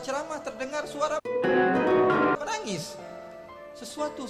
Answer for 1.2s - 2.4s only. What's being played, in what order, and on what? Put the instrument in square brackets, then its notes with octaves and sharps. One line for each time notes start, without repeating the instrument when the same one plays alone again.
[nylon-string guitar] B4
[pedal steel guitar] F#3 F#4 G#4 [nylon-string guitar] C4
[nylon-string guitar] B2 B4 D#5 [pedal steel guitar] D#4
[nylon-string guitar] D2 F#4
[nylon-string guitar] D3 E3 D#4 [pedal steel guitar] G4 C6 F6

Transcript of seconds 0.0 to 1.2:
ceramah terdengar suara